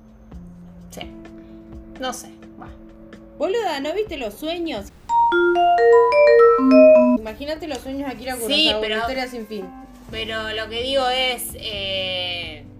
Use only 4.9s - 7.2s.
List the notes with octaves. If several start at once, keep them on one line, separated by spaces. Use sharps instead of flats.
A#5
F4
F5
A#4
B5
D5
A#4
E6
C4
D#5
B3